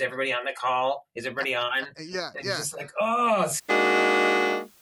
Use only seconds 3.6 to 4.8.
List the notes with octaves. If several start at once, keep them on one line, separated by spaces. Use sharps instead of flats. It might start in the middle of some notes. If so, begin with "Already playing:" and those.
G#3 A#3 D4 D#4 F#4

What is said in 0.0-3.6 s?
everybody on the call is everybody on Uh, Yeah, and yeah. just like, oh, this